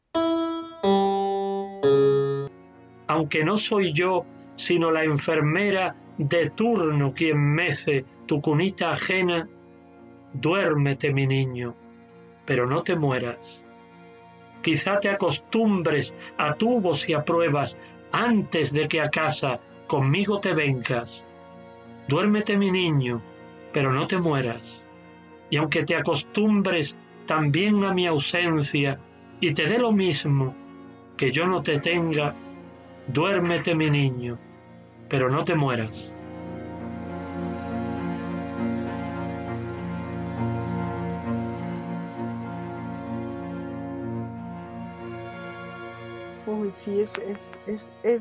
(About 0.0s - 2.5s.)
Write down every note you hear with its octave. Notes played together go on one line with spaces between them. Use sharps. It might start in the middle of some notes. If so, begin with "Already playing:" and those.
E4
G3
C#3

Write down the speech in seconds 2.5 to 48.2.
aunque no soy yo, sino la enfermera de turno quien mece tu cunita ajena, duérmete mi niño, pero no te mueras. Quizá te acostumbres a tubos y a pruebas antes de que a casa conmigo te vengas. Duérmete mi niño, pero no te mueras. Y aunque te acostumbres también a mi ausencia y te dé lo mismo que yo no te tenga, Duérmete mi niño, pero no te mueras. Uy, sí, es,